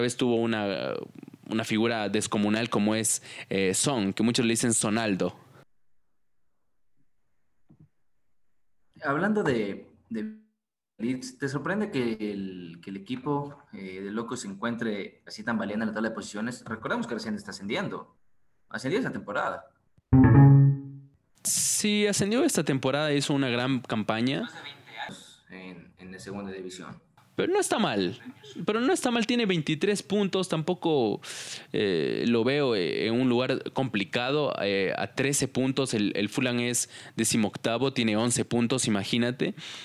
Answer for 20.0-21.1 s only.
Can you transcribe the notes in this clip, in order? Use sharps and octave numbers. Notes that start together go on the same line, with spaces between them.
C3
A2
C#3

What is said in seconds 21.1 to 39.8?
Sí, ascendió esta temporada, hizo una gran campaña. En, en la segunda división. Pero no está mal. Pero no está mal, tiene 23 puntos. Tampoco eh, lo veo eh, en un lugar complicado. Eh, a 13 puntos, el, el Fulham es decimoctavo, tiene 11 puntos, imagínate.